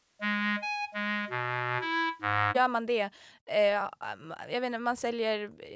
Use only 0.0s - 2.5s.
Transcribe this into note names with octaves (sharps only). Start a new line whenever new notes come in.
G#3
G#5
G#3
B2
E4
G#2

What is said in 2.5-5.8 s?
gör man det. Eh, jag vet inte, man säljer